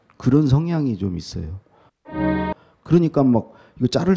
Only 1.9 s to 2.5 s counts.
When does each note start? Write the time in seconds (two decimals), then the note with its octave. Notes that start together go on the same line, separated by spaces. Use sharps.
2.10 D#2 C#3 F#3 D#4